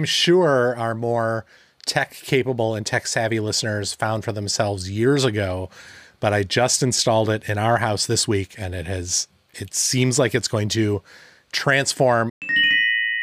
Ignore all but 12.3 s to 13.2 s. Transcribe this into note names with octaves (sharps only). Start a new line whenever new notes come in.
E7
A#6
F#7
D#7
B6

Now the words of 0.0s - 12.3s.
sure our more tech capable and tech savvy listeners found for themselves years ago, but I just installed it in our house this week and it has it seems like it's going to transform